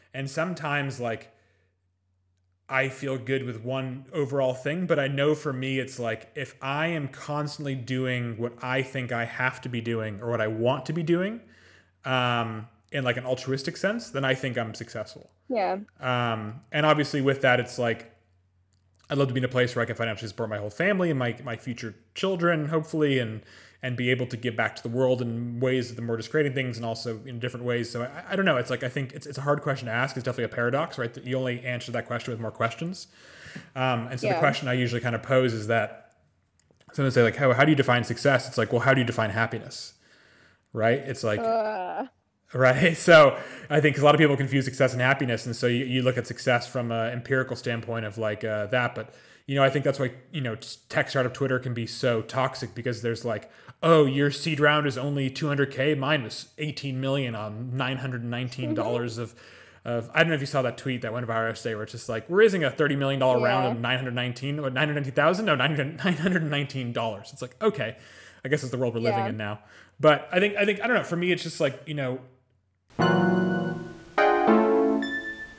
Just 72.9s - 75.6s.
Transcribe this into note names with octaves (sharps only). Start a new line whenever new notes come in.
A#2 E3 F#3 F4 F#6
D4 F4 G#4 D#5 F#5 G5
A3 C#4 E4 F4 A4
A6